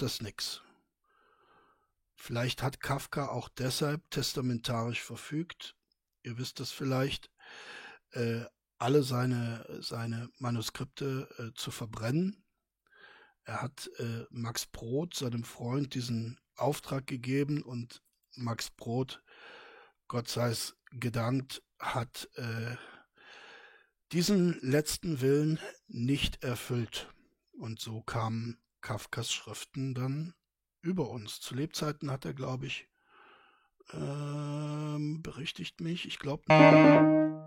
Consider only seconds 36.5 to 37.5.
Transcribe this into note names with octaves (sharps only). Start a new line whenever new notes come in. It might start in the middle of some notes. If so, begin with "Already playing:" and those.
Already playing: D#3
D4
D#4
D4
D#4